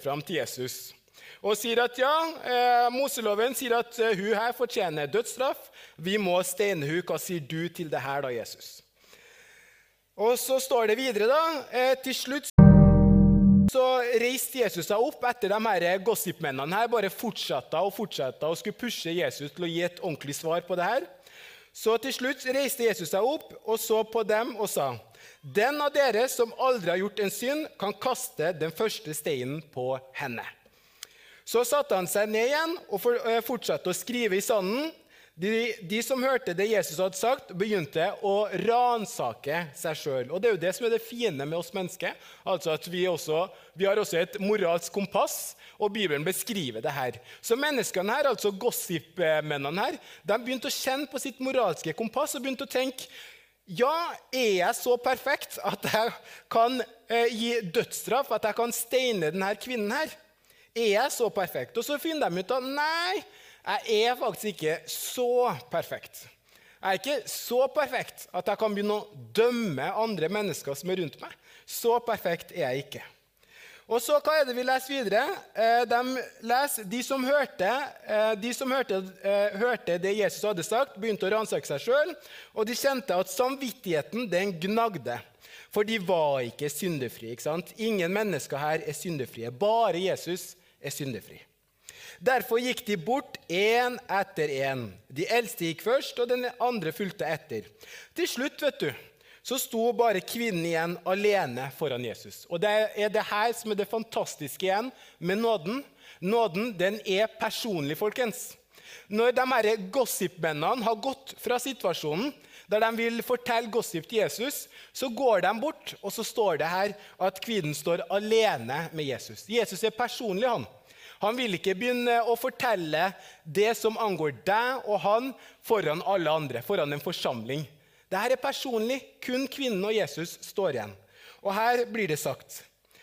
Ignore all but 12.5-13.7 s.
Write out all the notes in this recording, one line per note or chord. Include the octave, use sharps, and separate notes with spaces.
F1 D#3 G3